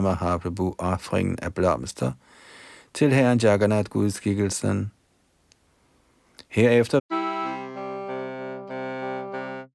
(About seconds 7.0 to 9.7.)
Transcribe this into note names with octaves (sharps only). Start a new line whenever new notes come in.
G3 E4
C3
G3
C3
G3
C3
G3
C3